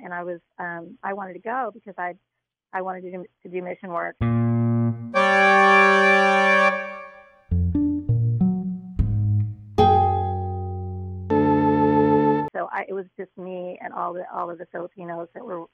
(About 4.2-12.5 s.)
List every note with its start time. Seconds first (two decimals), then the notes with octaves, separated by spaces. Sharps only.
4.21 A#2
5.15 G3 C#5 D5 G5
7.51 F2
7.75 D4
8.09 A#2
8.41 F#3
8.99 G#2
9.78 F#2 F#3 G#4 G5
11.30 D2 A4